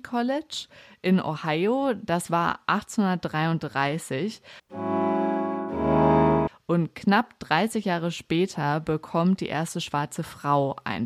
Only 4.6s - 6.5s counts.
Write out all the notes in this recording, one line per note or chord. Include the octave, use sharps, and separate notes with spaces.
G#2 F#3 C#4 E4
D#2 D#3 G#3 C#4 E4